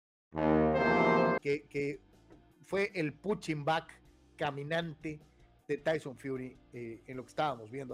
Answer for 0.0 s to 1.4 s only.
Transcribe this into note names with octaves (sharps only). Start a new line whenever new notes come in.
D#2
G#1 E2 C3 F3 A#3 C5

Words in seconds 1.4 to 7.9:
que, fue el punching back caminante de Tyson Fury eh, en lo que estábamos viendo